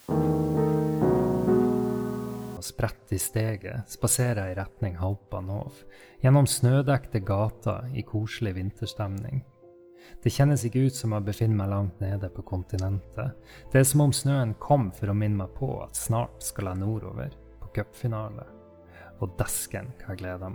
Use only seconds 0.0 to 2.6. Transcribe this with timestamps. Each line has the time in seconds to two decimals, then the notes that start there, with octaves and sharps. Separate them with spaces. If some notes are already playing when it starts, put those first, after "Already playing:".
0.08 E2 D#3 A3
0.55 D#3 A3 D#4 A4
1.01 C#2 B2 F#3 B3
1.47 B2 G#3 B3 F#4